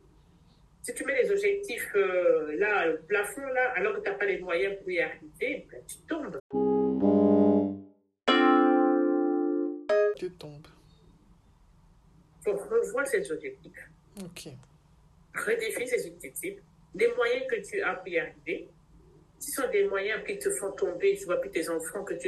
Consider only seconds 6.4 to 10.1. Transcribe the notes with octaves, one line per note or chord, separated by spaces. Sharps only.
C2 G#4
G2 G#3
C4 D4 F4 A4 C5 G5
G#4 D#5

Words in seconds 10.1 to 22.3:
Tu tombes. Il faut revoir ces objectifs. Ok. Redéfinir ces objectifs. Les moyens que tu as pour y arriver. Ce sont des moyens qui te font tomber, tu vois plus tes enfants que tu